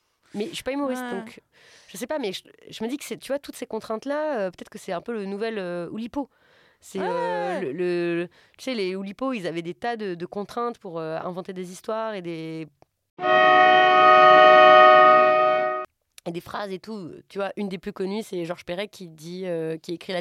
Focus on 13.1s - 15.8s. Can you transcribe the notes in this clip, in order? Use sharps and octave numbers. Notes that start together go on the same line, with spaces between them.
F#4 D#5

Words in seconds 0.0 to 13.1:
Mais je suis pas humoriste, Ouais. donc je sais pas. Mais je, je me dis que c'est, tu vois, toutes ces contraintes-là, euh, peut-être que c'est un peu le nouvel euh, Oulipo. C'est euh, le, le- tu sais, les Oulipo, ils avaient des tas de, de contraintes pour euh, inventer des histoires et des